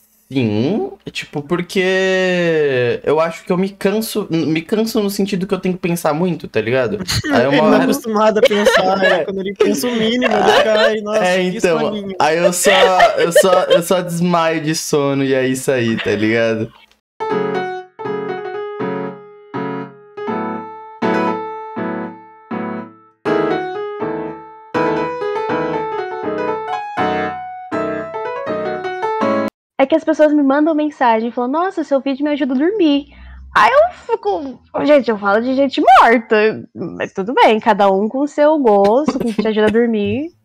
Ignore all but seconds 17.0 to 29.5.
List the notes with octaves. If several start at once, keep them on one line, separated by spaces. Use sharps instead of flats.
A4
C#3 F#3 A3 G#4
F#4
A4
C#3 F#3 A3 G#4
F#4
G#4
F#4
G#4
C#3 F#3 A3
C#3 F#3 A3
G#4
A2 F#3 B3 E4 A4
A2 F#3 B3 E4 A4
B4
A4
A2 F#3 B3 E4
A2 F#3 B3 E4
E2 D#3 A3 E4 G#4
F#4
G#4
E2 D#3 A3 E4 A4
E2 D#3 A3 E4 B4
A4
B4
G#4
A4
E2 D#3 A3 E4 B4
A4
G#4
F#4
A4
F#2 D#3 A3 D#4 G#4
B4
A4
F#5
G#5
F#2 D#3 A3 D#4 F#5
F#2 D#3 A3 D#4 E5
A4
B4
C#5
F#2 D#3 A3 D#4 D#5
F#4
F#4
A4
A2 G#3 C#4 E4 C#5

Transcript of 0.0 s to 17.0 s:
Sim, tipo, porque eu acho que eu me canso, me canso no sentido que eu tenho que pensar muito, tá ligado? Aí Ele não é acostumado a pensar, né? Quando ele pensa o mínimo, ele cai, nossa, É, que então. Aí eu só, eu só, eu só desmaio de sono e é isso aí, tá ligado?